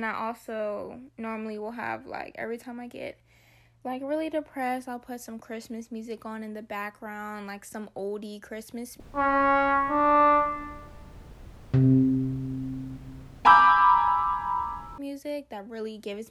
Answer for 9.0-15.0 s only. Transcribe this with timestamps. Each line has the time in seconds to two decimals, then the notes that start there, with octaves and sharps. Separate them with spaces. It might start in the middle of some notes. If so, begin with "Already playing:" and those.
9.17 C#4
9.90 D4
11.74 C3
13.45 G#5 A#5 B5 D6 E6 G6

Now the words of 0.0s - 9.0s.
I also normally will have like every time I get like really depressed, I'll put some Christmas music on in the background, like some oldie Christmas